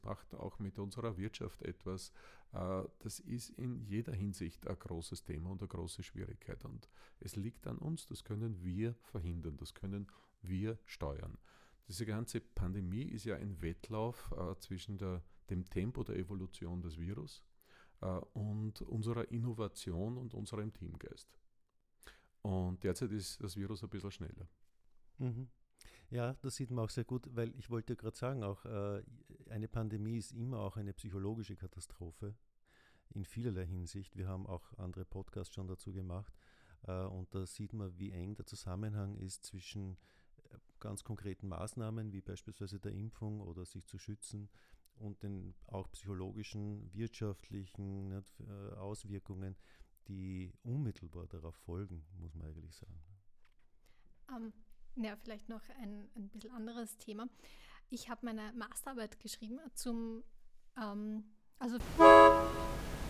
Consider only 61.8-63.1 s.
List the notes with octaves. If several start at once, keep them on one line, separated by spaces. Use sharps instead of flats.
E4 G#4 C#5